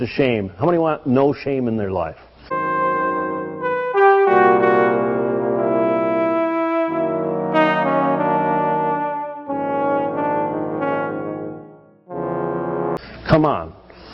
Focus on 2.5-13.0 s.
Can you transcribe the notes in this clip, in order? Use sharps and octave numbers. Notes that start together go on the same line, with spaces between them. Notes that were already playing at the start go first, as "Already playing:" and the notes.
Already playing: G#1 F#2 D#3 C5
B4
G4
C2 A#2 G3 A#3 F#4
F#4
E4
F#2 D#3 F#3 A#3
D#4
C#4
D4
A#1 G#2 D#3 C#4
D4
C#4
E2 C#3 F3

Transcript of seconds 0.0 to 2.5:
to shame. How many want no shame in their life?